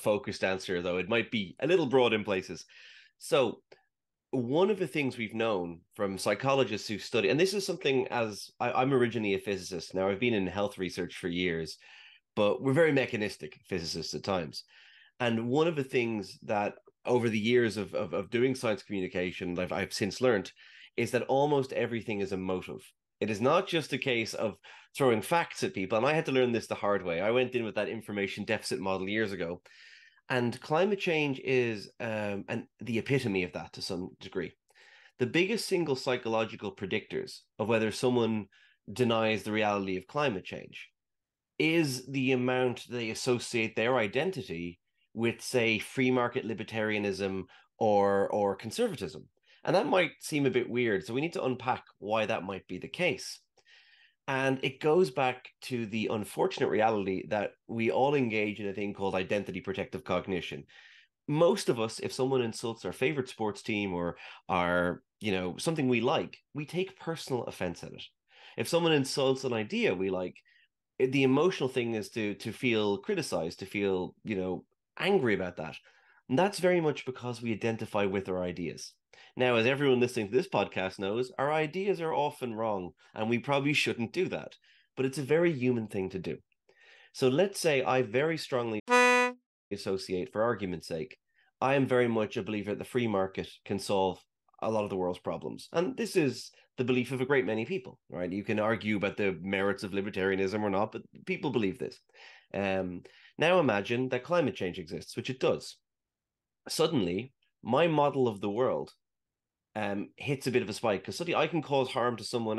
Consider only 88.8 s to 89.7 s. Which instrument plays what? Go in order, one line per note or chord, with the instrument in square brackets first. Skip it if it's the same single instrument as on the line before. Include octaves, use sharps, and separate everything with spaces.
[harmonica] B3